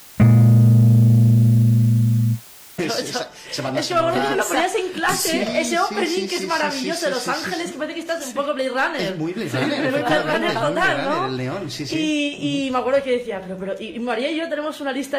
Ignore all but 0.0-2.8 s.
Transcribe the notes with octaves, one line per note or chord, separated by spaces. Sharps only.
A#2 G#3